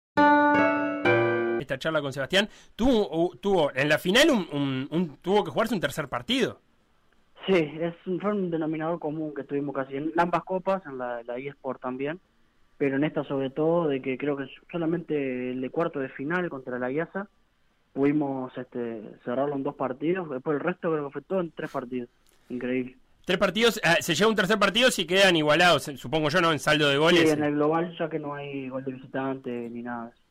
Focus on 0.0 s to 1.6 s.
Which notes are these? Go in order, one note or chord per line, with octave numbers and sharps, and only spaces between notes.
D4
C#5 E5
A#2 B4 G5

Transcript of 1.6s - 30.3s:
esta charla con Sebastián, tuvo, tuvo en la final un, un- un- tuvo que jugarse un tercer partido. Sí, es un, fue un denominador común que tuvimos casi en ambas copas, en la, la eSport también, pero en esta sobre todo de que creo que solamente el de cuarto de final contra la IASA pudimos este, cerrarlo en dos partidos, después el resto creo que fue todo en tres partidos, increíble. Tres partidos, ah, se lleva un tercer partido si quedan igualados, eh, supongo yo, ¿no? En saldo de Sí, goles. en el global ya que no hay gol de visitante ni nada.